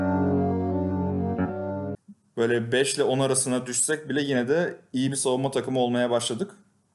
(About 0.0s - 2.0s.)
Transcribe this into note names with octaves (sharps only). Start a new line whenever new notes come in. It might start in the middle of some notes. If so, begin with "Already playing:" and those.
Already playing: F#2 D4
C#3
A#3
F#3
D4
C#3
A#3
F#3
F#2
G2 D4
C#3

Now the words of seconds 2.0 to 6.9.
böyle 5 ile 10 arasına düşsek bile yine de iyi bir savunma takımı olmaya başladık.